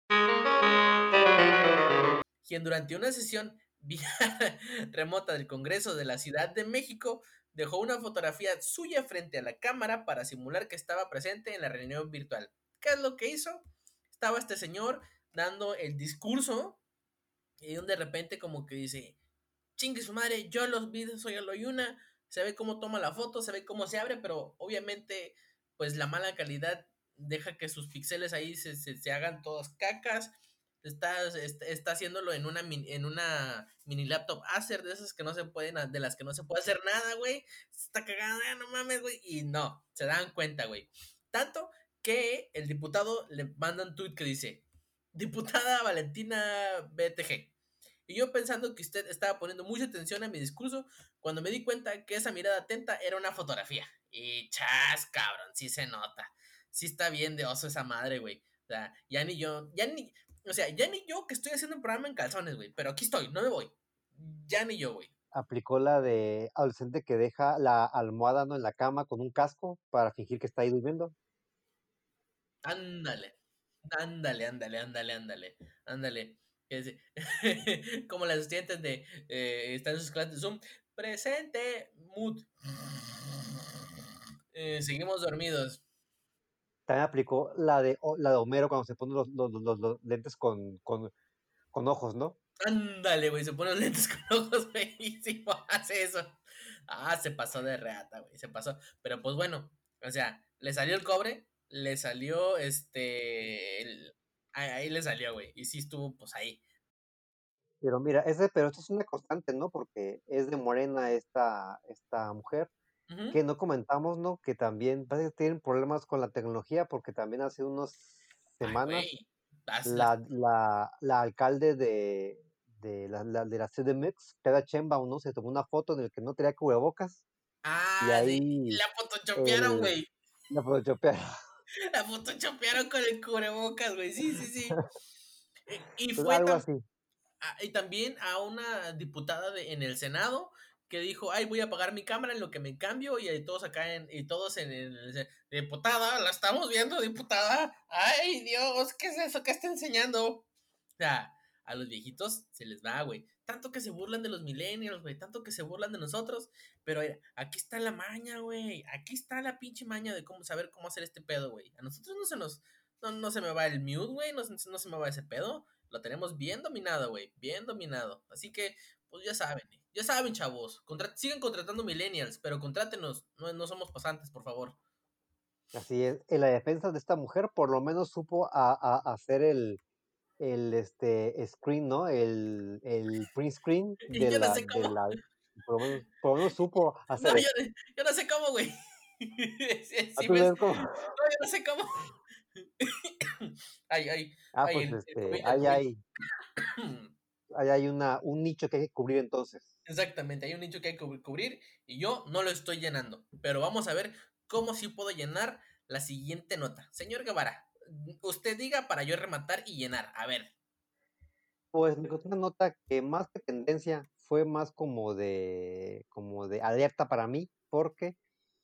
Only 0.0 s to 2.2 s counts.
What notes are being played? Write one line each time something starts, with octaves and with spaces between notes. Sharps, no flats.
G#3
A#3
C#4
G#3
G3
F#3
F3
F#3
E3
D#3
C#3
D3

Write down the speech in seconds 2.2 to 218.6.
quien durante una sesión remota del Congreso de la Ciudad de México dejó una fotografía suya frente a la cámara para simular que estaba presente en la reunión virtual. ¿Qué es lo que hizo? Estaba este señor dando el discurso y de repente como que dice, chingue su madre, yo los vi, soy Aloyuna, se ve cómo toma la foto, se ve cómo se abre, pero obviamente pues la mala calidad deja que sus píxeles ahí se, se, hagan todas cacas. Está, está, haciéndolo en una, en una mini laptop Acer de esas que no se pueden, de las que no se puede hacer nada, güey. Está cagada, no mames, güey. Y no, se dan cuenta, güey. Tanto que el diputado le manda un tweet que dice, diputada Valentina BTG, y yo pensando que usted estaba poniendo mucha atención a mi discurso, cuando me di cuenta que esa mirada atenta era una fotografía. Y chas, cabrón, sí se nota. Sí está bien de oso esa madre, güey. O sea, ya ni yo, ya ni, o sea, ya ni yo que estoy haciendo un programa en calzones, güey. Pero aquí estoy, no me voy. Ya ni yo, güey. Aplicó la de adolescente que deja la almohada ¿no? en la cama con un casco para fingir que está ahí durmiendo. Ándale, ándale, ándale, ándale, ándale, ándale. como las estudiantes de eh, están en sus clases de Zoom, presente, mood. Eh, seguimos dormidos. También aplicó la de, la de Homero cuando se pone los, los, lentes con, con, con, ojos, ¿no? Ándale, güey, se pone los lentes con ojos, güey, sí, hace eso. Ah, se pasó de reata, güey, se pasó. Pero pues bueno, o sea, le salió el cobre, le salió este, el, ahí, le salió, güey. Y sí estuvo, pues ahí. Pero mira, ese, pero esto es una constante, ¿no? Porque es de morena esta, esta mujer, que no comentamos, ¿no? Que también parece que tienen problemas con la tecnología, porque también hace unas semanas la, la, la, alcalde de, de la, de la CDMX, Cada Chemba, ¿no? Se tomó una foto en el que no tenía cubrebocas. Ah, y ahí, la photoshopearon, güey. La photoshopearon. La photoshopearon con el cubrebocas, güey. Sí, sí, sí. y pues fue algo así. y también a una diputada de, en el Senado que dijo, ay, voy a apagar mi cámara en lo que me cambio y todos acá en, y todos en el, diputada, la estamos viendo, diputada, ay, Dios, ¿qué es eso que está enseñando? O sea, a los viejitos se les va, güey. Tanto que se burlan de los millennials, güey. Tanto que se burlan de nosotros. Pero aquí está la maña, güey. Aquí está la pinche maña de cómo saber cómo hacer este pedo, güey. A nosotros no se nos. No, se me va el mute, güey. No, no, se me va ese pedo. Lo tenemos bien dominado, güey. Bien dominado. Así que, pues ya saben. Ya saben, chavos. sigan contratando millennials, pero contrátenos. No, no somos pasantes, por favor. Así es. En la defensa de esta mujer, por lo menos supo a hacer el el este screen, ¿no? El, el print screen de la, de la, por, lo menos, supo hacer. No, yo, yo, no sé cómo, güey. sí, sí, cómo? No, yo no sé cómo. ay, ay. Ah, pues este, ahí hay. Ahí hay una, un nicho que hay que cubrir entonces. Exactamente, hay un nicho que hay que cubrir y yo no lo estoy llenando. Pero vamos a ver cómo sí puedo llenar la siguiente nota. Señor Guevara, usted diga para yo rematar y llenar. A ver. Pues me una nota que más que tendencia fue más como de como de alerta para mí, porque